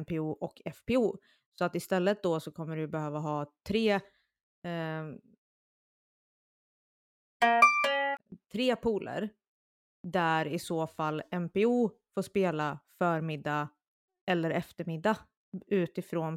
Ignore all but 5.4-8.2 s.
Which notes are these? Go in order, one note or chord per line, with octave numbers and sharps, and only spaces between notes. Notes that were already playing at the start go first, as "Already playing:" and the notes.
A#3
D6
C#4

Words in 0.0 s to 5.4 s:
MPO och FPO. Så att istället då så kommer du behöva ha tre, eh,